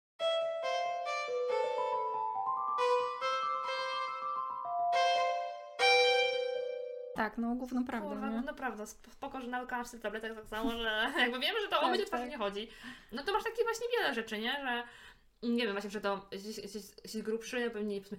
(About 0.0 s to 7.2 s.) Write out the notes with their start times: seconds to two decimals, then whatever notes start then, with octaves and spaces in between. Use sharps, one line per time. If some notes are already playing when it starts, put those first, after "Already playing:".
0.20 D5 E5
0.42 E5
0.63 C5 F5
0.85 C5
1.06 D5
1.28 B4
1.49 A4 C5
1.64 D5
1.78 B5
1.92 B5
2.14 A5
2.35 G5
2.46 C6
2.57 D6
2.68 D6
2.78 B4 C6
3.00 D6
3.21 C5 E6
3.32 E6
3.43 D6
3.54 C6
3.64 C5 B5
3.79 C6
3.93 D6
4.08 E6
4.22 D6
4.36 C6
4.50 B5
4.65 F5
4.79 F5
4.93 C5 F5
5.15 D5
5.79 B4 G5
5.94 B4
6.08 C5
6.23 C5
6.33 B4
6.55 D5